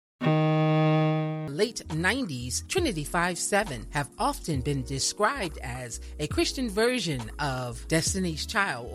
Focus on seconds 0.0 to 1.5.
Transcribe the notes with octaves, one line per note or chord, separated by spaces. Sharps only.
D#3